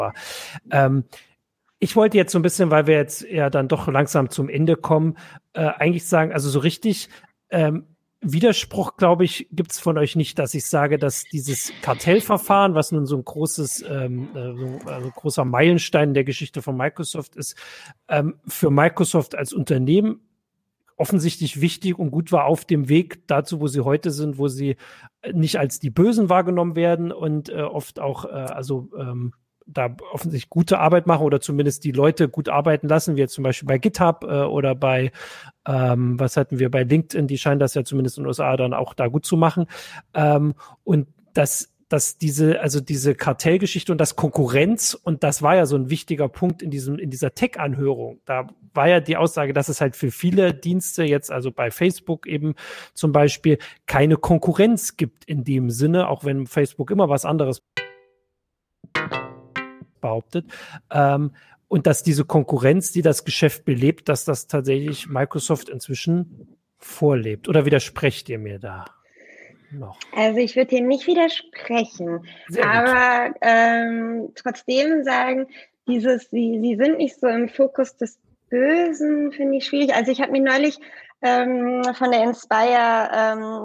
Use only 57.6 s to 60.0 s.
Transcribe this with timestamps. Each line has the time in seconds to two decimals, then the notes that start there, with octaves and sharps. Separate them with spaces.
57.77 G4 B4
58.95 D#3 G#3 A#3 D#4 F4 B4
59.11 A#1 C3 E5
59.56 C4 G4